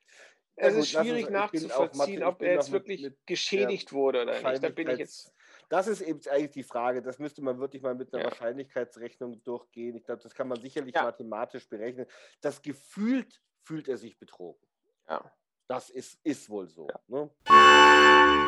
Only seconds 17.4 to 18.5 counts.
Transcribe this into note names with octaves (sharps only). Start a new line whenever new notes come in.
D2 A5 C#6 F#6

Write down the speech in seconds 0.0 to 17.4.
es gut, ist schwierig nachzuvollziehen, ob er jetzt wirklich mit, geschädigt wurde oder nicht. Da bin ich jetzt das ist eben eigentlich die Frage. Das müsste man wirklich mal mit einer ja. Wahrscheinlichkeitsrechnung durchgehen. Ich glaube, das kann man sicherlich ja. mathematisch berechnen. Das gefühlt fühlt er sich betrogen. Ja. Das ist, ist wohl so, ne?